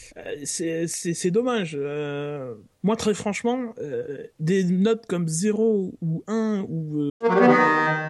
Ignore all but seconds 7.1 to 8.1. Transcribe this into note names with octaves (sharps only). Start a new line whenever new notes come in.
A#3
F#3
G3
B3
D#3